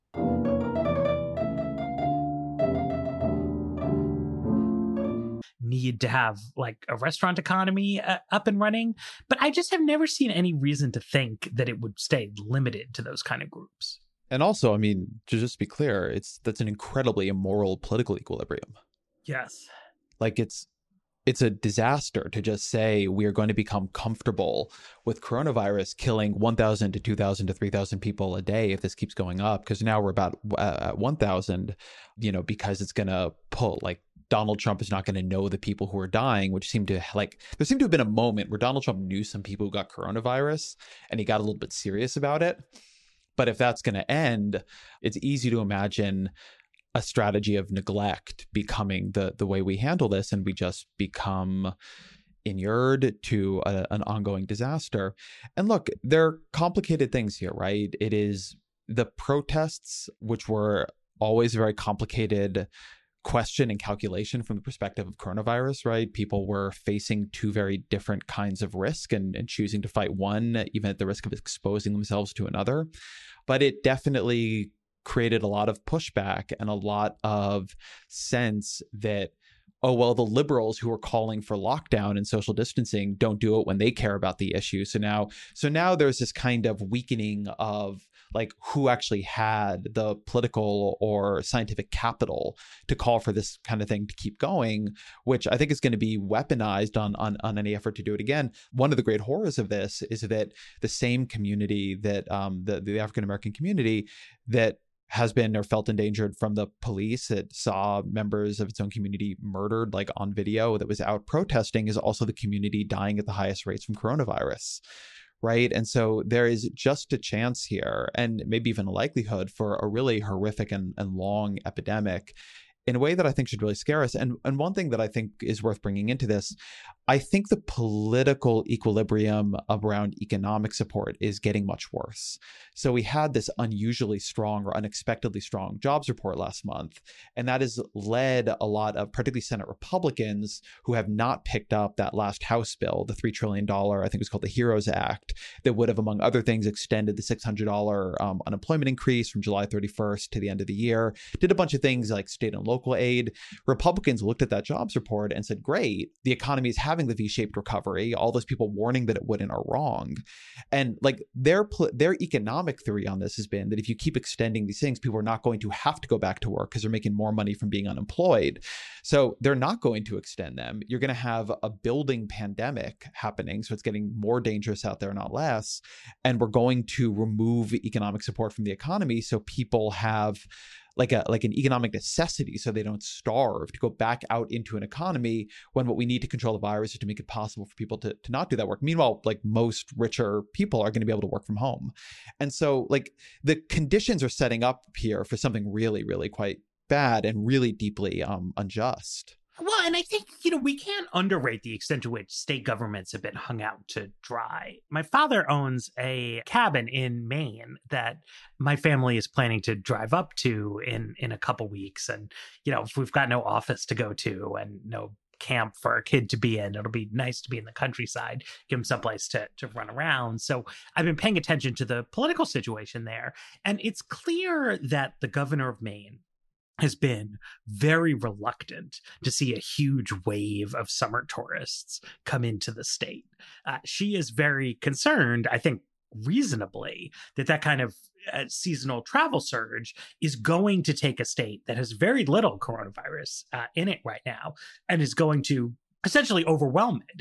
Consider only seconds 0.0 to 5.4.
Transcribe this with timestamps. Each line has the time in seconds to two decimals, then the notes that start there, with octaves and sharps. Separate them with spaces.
0.14 F1 E2 E3 A#3 D4 F5
0.45 C#5
0.60 A#4
0.75 F1 E2 E3 E5
0.85 D5
0.95 C#5
1.05 D5
1.37 C#2 C#3 E3 A3 E5
1.58 E5
1.78 F5
1.98 D2 D3 A3 F5
2.59 F1 E2 C#3 G3 E5
2.75 F5
2.90 E5
3.05 E5
3.20 E1 D2 D3 G3 E5
3.77 D5
3.81 E1 D2 D3 G3 E5
4.43 A2 F3 A3 C#4 F4
4.97 C#5
5.04 A#1 A2 F3 D5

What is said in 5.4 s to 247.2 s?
need to have like a restaurant economy uh, up and running. But I just have never seen any reason to think that it would stay limited to those kind of groups. And also, I mean, to just be clear, it's that's an incredibly immoral political equilibrium. Yes. Like it's it's a disaster to just say we are going to become comfortable with coronavirus killing 1,000 to 2,000 to 3,000 people a day if this keeps going up. Because now we're about uh, at 1,000, you know, because it's going to pull like Donald Trump is not going to know the people who are dying, which seemed to like there seemed to have been a moment where Donald Trump knew some people who got coronavirus and he got a little bit serious about it. But if that's going to end, it's easy to imagine a strategy of neglect becoming the the way we handle this, and we just become inured to a, an ongoing disaster. And look, there are complicated things here, right? It is the protests, which were always very complicated question and calculation from the perspective of coronavirus, right? People were facing two very different kinds of risk and, and choosing to fight one, even at the risk of exposing themselves to another. But it definitely created a lot of pushback and a lot of sense that oh well the liberals who are calling for lockdown and social distancing don't do it when they care about the issue. So now so now there's this kind of weakening of like who actually had the political or scientific capital to call for this kind of thing to keep going which i think is going to be weaponized on on, on any effort to do it again. One of the great horrors of this is that the same community that um, the, the african american community that has been or felt endangered from the police. It saw members of its own community murdered, like on video, that was out protesting, is also the community dying at the highest rates from coronavirus. Right. And so there is just a chance here, and maybe even a likelihood for a really horrific and, and long epidemic in a way that I think should really scare us. And, and one thing that I think is worth bringing into this, I think the political equilibrium around economic support is getting much worse. So we had this unusually strong or unexpectedly strong jobs report last month, and that has led a lot of particularly Senate Republicans who have not picked up that last House bill, the $3 trillion, I think it was called the HEROES Act, that would have, among other things, extended the $600 um, unemployment increase from July 31st to the end of the year, did a bunch of things like state and local local aid. Republicans looked at that jobs report and said, great, the economy is having the V-shaped recovery. All those people warning that it wouldn't are wrong. And like their, their economic theory on this has been that if you keep extending these things, people are not going to have to go back to work because they're making more money from being unemployed. So they're not going to extend them. You're going to have a building pandemic happening. So it's getting more dangerous out there, not less. And we're going to remove economic support from the economy so people have like a like an economic necessity so they don't starve to go back out into an economy when what we need to control the virus is to make it possible for people to, to not do that work. Meanwhile like most richer people are going to be able to work from home. And so like the conditions are setting up here for something really really quite bad and really deeply um, unjust well, and I think, you know, we can't underrate the extent to which state governments have been hung out to dry. My father owns a cabin in Maine that my family is planning to drive up to in, in a couple weeks. And, you know, we've got no office to go to and no camp for a kid to be in. It'll be nice to be in the countryside, give him someplace to, to run around. So I've been paying attention to the political situation there. And it's clear that the governor of Maine has been very reluctant to see a huge wave of summer tourists come into the state. Uh, she is very concerned, I think reasonably, that that kind of uh, seasonal travel surge is going to take a state that has very little coronavirus uh, in it right now and is going to essentially overwhelm it.